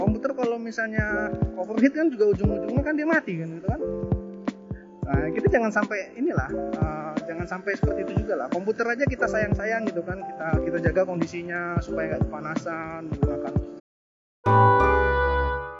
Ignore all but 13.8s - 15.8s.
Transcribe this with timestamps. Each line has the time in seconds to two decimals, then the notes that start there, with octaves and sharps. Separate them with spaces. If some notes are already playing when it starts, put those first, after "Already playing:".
14.46 A2 G3 C#4 B4
14.80 C#2 G#4 D5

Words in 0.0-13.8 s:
Komputer kalau misalnya overheat kan juga ujung-ujungnya kan dia mati kan gitu kan Nah, kita jangan sampai inilah, uh, jangan sampai seperti itu juga lah. Komputer aja kita sayang-sayang gitu kan, kita kita jaga kondisinya supaya nggak kepanasan, menggunakan